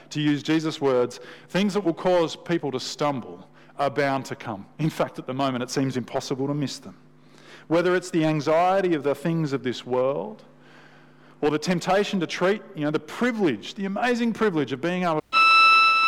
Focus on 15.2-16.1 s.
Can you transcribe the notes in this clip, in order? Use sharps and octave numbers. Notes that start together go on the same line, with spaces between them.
E6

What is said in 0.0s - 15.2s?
to use Jesus' words, things that will cause people to stumble are bound to come. In fact, at the moment, it seems impossible to miss them. Whether it's the anxiety of the things of this world, or the temptation to treat, you know, the privilege, the amazing privilege of being able